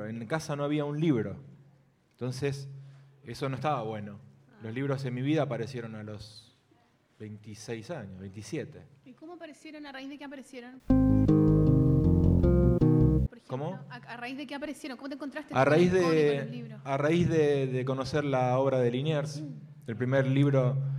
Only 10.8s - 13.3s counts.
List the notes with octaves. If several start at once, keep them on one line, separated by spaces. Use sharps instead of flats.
G#1 C4
G#2
G#2 D#3
G#1
C3
F1
F2
F1
C2 F3
B2
B2 D#3
C2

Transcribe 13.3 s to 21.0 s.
Por ejemplo? ¿Cómo? ¿A, a raíz de qué aparecieron? ¿Cómo te encontraste A con raíz el con de, libros? a raíz de, de conocer la obra de Liniers, el primer libro